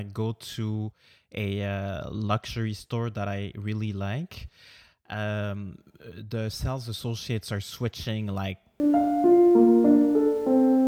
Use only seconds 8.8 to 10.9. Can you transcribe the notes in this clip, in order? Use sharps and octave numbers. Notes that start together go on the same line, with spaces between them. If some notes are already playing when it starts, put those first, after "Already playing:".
Already playing: D4
F5
F4
A#3
D4
A4
C4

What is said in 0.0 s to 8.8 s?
go to a uh, luxury store that i really like um, the sales associates are switching like